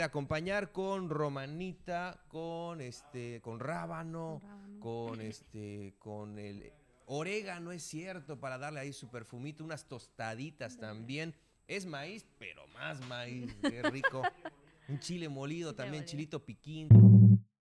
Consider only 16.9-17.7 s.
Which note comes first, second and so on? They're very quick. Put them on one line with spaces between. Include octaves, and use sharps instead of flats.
A2 F#3 G3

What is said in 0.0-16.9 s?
acompañar con romanita, con este, con rábano, con este, con el orégano, es cierto, para darle ahí su perfumito, unas tostaditas también. Es maíz, pero más maíz, qué rico. Un chile molido también, chilito piquín